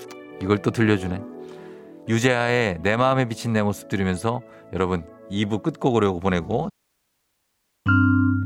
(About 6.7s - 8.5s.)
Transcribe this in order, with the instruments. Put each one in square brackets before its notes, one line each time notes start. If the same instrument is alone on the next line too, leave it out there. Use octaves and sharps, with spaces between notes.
[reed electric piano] G2 F6 [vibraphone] C4 D4